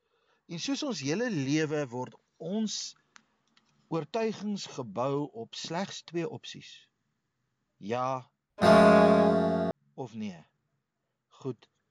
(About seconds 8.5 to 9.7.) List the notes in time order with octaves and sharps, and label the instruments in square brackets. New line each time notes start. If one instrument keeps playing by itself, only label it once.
[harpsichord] F#2 F3 A3 C#4 [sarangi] G#3